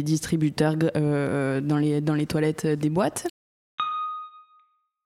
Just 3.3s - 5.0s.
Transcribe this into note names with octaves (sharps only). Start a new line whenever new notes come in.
D#6